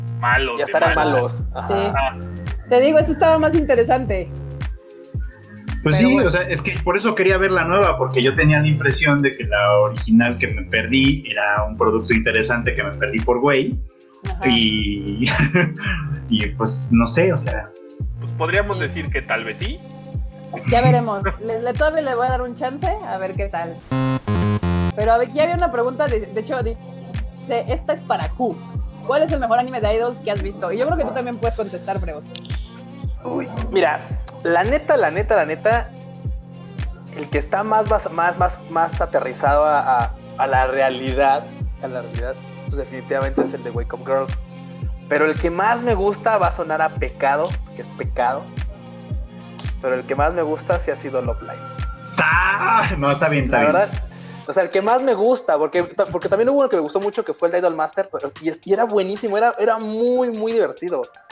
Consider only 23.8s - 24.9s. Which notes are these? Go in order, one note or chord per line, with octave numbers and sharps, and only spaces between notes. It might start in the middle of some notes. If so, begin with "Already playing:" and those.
C3
G#2
F2
G#2
F2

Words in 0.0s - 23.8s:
malos. Ya estaban malos. Ajá. Te digo, esto estaba más interesante. Pues sí, o sea, es que por eso quería ver la nueva, porque yo tenía la impresión de que la original que me perdí era un producto interesante que me perdí por güey. Y, y pues no sé, o sea. Pues podríamos decir que tal vez sí. Ya veremos. le, todavía le voy a dar un chance a ver qué tal.